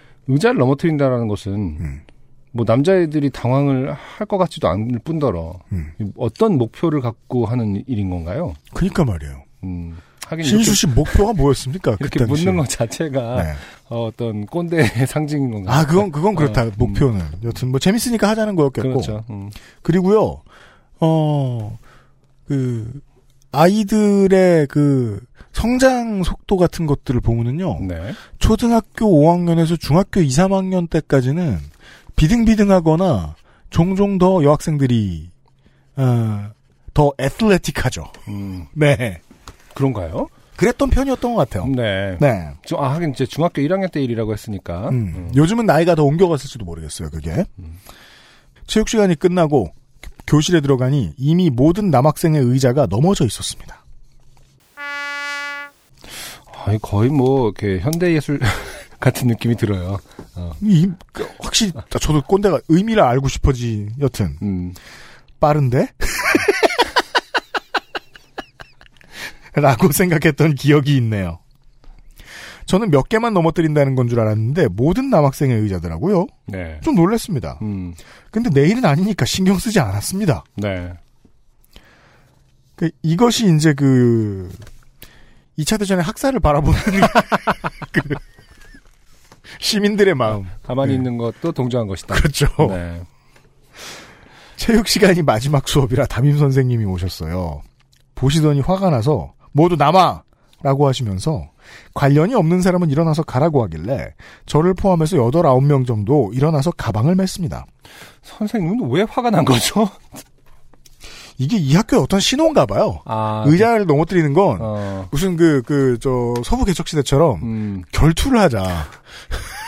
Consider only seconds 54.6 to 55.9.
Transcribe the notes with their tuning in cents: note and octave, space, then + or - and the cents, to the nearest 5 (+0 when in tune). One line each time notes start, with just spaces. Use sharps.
D4 -45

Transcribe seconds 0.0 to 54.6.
의자를 넘어뜨린다라는 것은 음. 뭐 남자애들이 당황을 할 것 같지도 않을 뿐더러 음. 어떤 목표를 갖고 하는 일인 건가요? 그니까 말이에요. 음, 하긴 신수 씨 목표가 뭐였습니까? 이렇게 그? 묻는 것 자체가 네. 어, 떤 꼰대의 상징인 건가요? 아, 그건, 그건 그렇다. 어, 음. 목표는. 여튼 뭐 재밌으니까 하자는 거였겠고. 그렇죠. 음. 그리고요, 어, 그, 아이들의 그, 성장 속도 같은 것들을 보면은요, 네. 초등학교 5학년에서 중학교 2, 3학년 때까지는 비등비등하거나 종종 더 여학생들이, 어, 더 애틀레틱하죠. 음, 네. 그런가요? 그랬던 편이었던 것 같아요. 네. 네. 저, 아, 하긴 이제 중학교 1학년 때 일이라고 했으니까. 음, 음. 요즘은 나이가 더 옮겨갔을지도 모르겠어요, 그게. 체육 시간이 끝나고 교실에 들어가니 이미 모든 남학생의 의자가 넘어져 있었습니다.